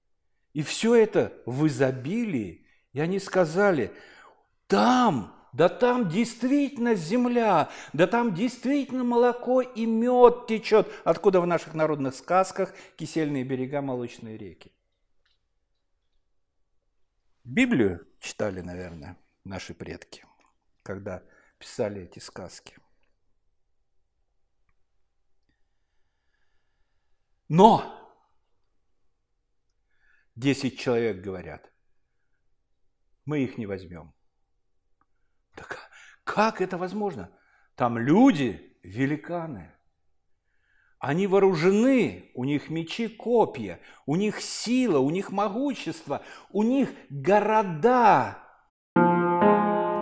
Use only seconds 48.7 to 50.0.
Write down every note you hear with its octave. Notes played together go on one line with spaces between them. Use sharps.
F3
G#3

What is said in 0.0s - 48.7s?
и все это в изобилии. И они сказали, там, да там действительно земля, да там действительно молоко и мед течет, откуда в наших народных сказках кисельные берега, молочные реки. Библию читали, наверное, наши предки, когда писали эти сказки. Но 10 человек говорят, мы их не возьмем. Так как это возможно? Там люди, великаны. Они вооружены, у них мечи, копья, у них сила, у них могущество, у них города